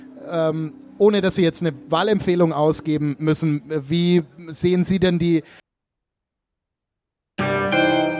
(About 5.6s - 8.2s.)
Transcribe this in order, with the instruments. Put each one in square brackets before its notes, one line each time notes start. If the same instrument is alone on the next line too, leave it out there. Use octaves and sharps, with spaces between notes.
[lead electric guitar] C2 G2 [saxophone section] G3
[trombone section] E3 D#4 [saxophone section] B4 C5 [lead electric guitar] G5